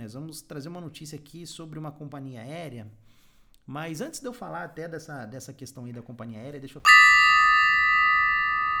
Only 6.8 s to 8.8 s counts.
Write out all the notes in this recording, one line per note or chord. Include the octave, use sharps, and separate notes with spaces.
D6 D#6 A6 B6